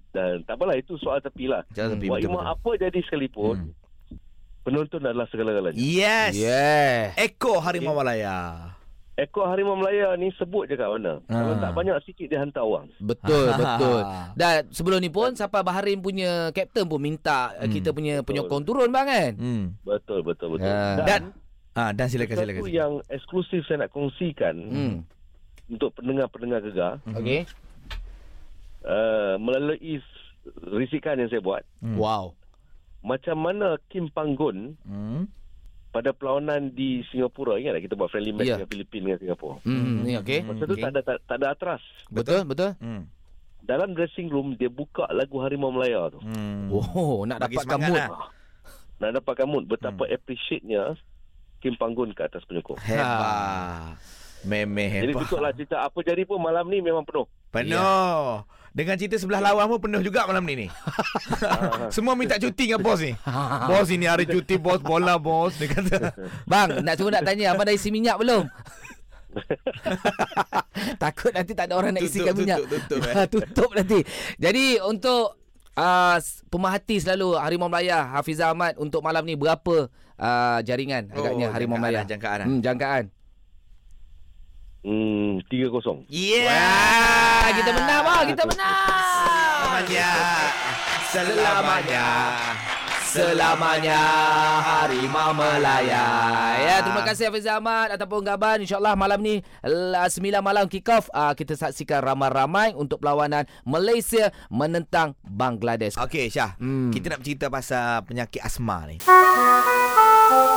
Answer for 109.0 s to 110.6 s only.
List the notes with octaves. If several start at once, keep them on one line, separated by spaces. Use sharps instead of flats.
F#4
D#5
B3
B4
A4
C4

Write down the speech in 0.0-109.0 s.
dan tak apalah itu soal tepi lah. Jangan tepi, apa jadi sekalipun Hmm. penonton adalah segala-galanya. Yes. Yeah. Eko Harimau Malaya. Ekor harimau Melaya ni sebut je kat mana. Kalau Ah. tak banyak sikit dia hantar orang. Betul Ha, ha, betul. ha. Dan sebelum ni pun sampai Bahrain punya kapten pun minta hmm. kita punya betul. penyokong turun bang kan. Hmm. Betul betul betul. Ya. Dan ah dan silakan silakan. satu silakan. yang eksklusif saya nak kongsikan Hmm. untuk pendengar-pendengar gegar Okey. uh, melalui risikan yang saya buat Hmm. Wow. macam mana Kim Panggun Hmm. Pada perlawanan di Singapura ingat tak kita buat friendly match Ya. dengan Filipina dengan Singapura. Hmm, ni okey. Masa tu okey. tak ada tak, tak ada atras. Betul betul. Hmm. Dalam dressing room dia buka lagu Harimau Melaya tu. Hmm. Oh, nak Bagi dapatkan semangat mood. lah. Nak dapatkan mood betapa appreciate-nya Kim Panggun ke atas penyokong. Hebat. Memeh Jadi hebat. tutuplah cerita apa jadi pun malam ni memang penuh. Penuh. Dengan cerita sebelah lawan pun penuh juga malam ni ni. Semua minta cuti dengan bos ni. bos ini hari cuti bos bola bos dia kata. Bang, nak cuba nak tanya abang dah isi minyak belum? Takut nanti tak ada orang nak Tutup, isikan tutup, minyak. tutup, eh. tutup nanti. Jadi untuk uh, pemerhati selalu Harimau Melaya Hafizah Ahmad untuk malam ni berapa uh, jaringan agaknya Oh, Harimau jangkaan Melaya? lah, jangkaan lah. Hmm, jangkaan. Hmm, 3-0. Yeah. Ah, kita menang bang, kita menang. Selamanya. Selamanya. Selamanya Harimau Melaya Ya terima kasih Hafiz Ahmad Ataupun Gaban InsyaAllah malam ni la- 9 malam kick off uh, Kita saksikan ramai-ramai Untuk perlawanan Malaysia Menentang Bangladesh. Okey Syah, Hmm. kita nak bercerita pasal penyakit asma ni.